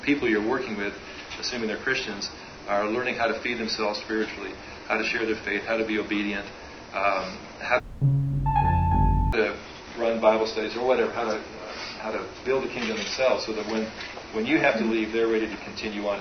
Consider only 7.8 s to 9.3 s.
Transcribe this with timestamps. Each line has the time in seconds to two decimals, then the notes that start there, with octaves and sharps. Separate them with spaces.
8.01 C#3
8.31 G1
8.46 A5
8.56 G#5
8.62 F2 A5
8.91 G1 G#5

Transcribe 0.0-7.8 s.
people you're working with, assuming they're Christians, are learning how to feed themselves spiritually, how to share their faith, how to be obedient, um, how